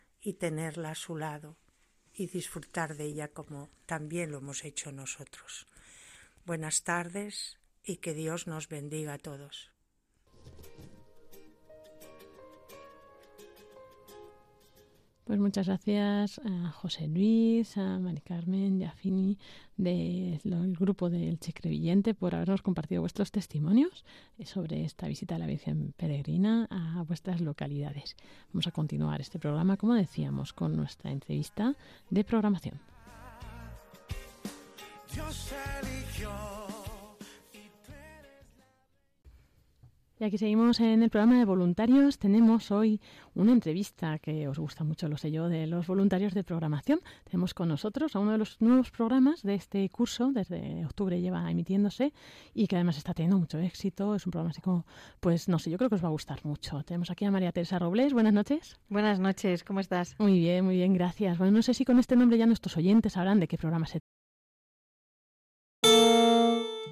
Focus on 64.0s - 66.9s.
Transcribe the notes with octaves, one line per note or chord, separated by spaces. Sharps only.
A#3 A4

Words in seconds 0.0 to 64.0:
y tenerla a su lado y disfrutar de ella como también lo hemos hecho nosotros. Buenas tardes y que Dios nos bendiga a todos. Pues muchas gracias a José Luis, a Mari Carmen y Fini del grupo del Checrevillente por habernos compartido vuestros testimonios sobre esta visita a la Virgen Peregrina a vuestras localidades. Vamos a continuar este programa, como decíamos, con nuestra entrevista de programación. Y aquí seguimos en el programa de voluntarios. Tenemos hoy una entrevista que os gusta mucho, lo sé yo, de los voluntarios de programación. Tenemos con nosotros a uno de los nuevos programas de este curso, desde octubre lleva emitiéndose y que además está teniendo mucho éxito. Es un programa así como, pues no sé, yo creo que os va a gustar mucho. Tenemos aquí a María Teresa Robles. Buenas noches. Buenas noches, ¿cómo estás? Muy bien, muy bien, gracias. Bueno, no sé si con este nombre ya nuestros oyentes sabrán de qué programa se